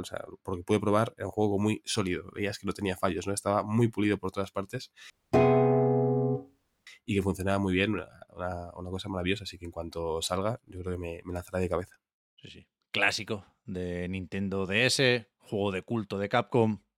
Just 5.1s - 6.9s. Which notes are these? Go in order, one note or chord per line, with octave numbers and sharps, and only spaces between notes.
C3 B3 G#4 E5 F#5 G#5